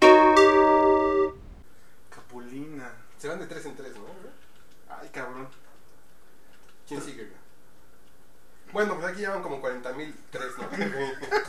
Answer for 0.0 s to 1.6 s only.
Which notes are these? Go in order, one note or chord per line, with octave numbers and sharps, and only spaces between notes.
D#4 F#4 A#4 C#5
G4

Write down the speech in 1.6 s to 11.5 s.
capulina. Se van de tres en tres, ¿no? Ay, cabrón. ¿Quién sigue, güey? Bueno, pues aquí llevan como 40.000 tres, ¿no?